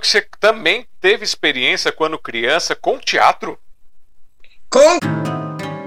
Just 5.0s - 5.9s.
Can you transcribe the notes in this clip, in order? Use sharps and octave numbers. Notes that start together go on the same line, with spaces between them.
A2 C3 D#3 C#4 E4
B3 C4
G3 C#4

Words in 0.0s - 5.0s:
que você também teve experiência quando criança com teatro? Com